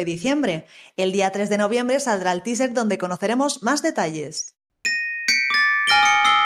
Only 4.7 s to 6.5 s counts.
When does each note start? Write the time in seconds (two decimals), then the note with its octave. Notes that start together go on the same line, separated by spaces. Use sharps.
4.85 A#6 D#7
5.28 G6 B6 C#7 D7
5.50 D6 A6
5.87 G#5 F6 A#6 D7 G7
6.03 D#6 C#7
6.25 D#6 E6 C7 G7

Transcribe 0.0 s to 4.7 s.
diciembre. El día 3 de noviembre saldrá el teaser donde conoceremos más detalles.